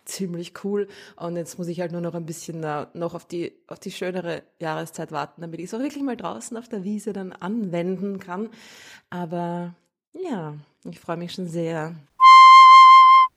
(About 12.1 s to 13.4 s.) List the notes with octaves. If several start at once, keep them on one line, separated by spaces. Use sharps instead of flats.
C6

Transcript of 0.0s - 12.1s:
Ziemlich cool. Und jetzt muss ich halt nur noch ein bisschen noch auf die auf die schönere Jahreszeit warten, damit ich es auch wirklich mal draußen auf der Wiese dann anwenden kann. Aber ja, ich freue mich schon sehr.